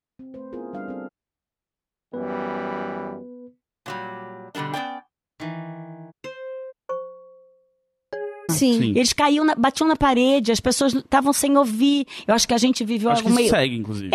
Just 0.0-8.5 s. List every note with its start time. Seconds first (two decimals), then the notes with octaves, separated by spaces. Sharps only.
0.19 C4
0.34 A3 C4 B4 C5
0.53 B3 C#4 E4 F4 G#4 A#4
0.73 G3 D4 F5
0.88 C4 A4
2.13 F#2 E3 G3 B3 B4
3.86 A#2 F#3 G3
4.55 B2 D3 G3 A#3 D4
4.73 B3 C#4 D5 G5
5.40 D#3 E3
6.24 C5
6.89 C5 C#6
8.13 G#4 C#5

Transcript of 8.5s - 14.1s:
Sim. Sim. Eles caíam, na- batiam na parede, as pessoas estavam sem ouvir. Eu acho que a gente viveu Acho alguma. isso segue, inclusive.